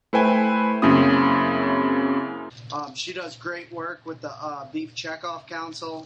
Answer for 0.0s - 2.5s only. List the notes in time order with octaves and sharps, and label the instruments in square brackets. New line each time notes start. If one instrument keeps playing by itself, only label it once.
[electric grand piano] A3 E4 B4 C5 G5 G#5
F#2 C#3 A#3 C4 E4 D#6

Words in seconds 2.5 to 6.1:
Um, she does great work with the uh, Beef Checkoff Council.